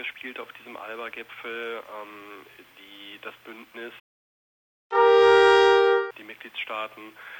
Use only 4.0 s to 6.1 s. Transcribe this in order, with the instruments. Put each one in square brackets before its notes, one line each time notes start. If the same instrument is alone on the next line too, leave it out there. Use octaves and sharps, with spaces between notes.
[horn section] G4 A#4